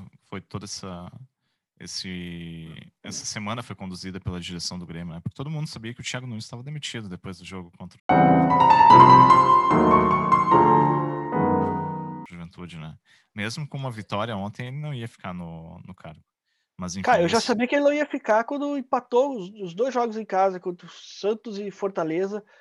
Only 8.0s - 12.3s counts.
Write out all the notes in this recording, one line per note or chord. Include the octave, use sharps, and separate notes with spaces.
E2 C#3 E3 G3 C4 F#5
B5
A#5
A5
A#5
C2 C3 F3 B5
C6
B5
C6
D#2 D#3 F#3 A3 C6
C#6
C#6
C6
D2 D3 F3 A#5
F#2 D#3 G#3 B3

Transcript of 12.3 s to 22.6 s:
Juventude, né? Mesmo com uma vitória ontem, ele não ia ficar no, no cargo. Mas, enfim, Cara, eu já sabia que ele não ia ficar quando empatou os, os dois jogos em casa contra o Santos e Fortaleza.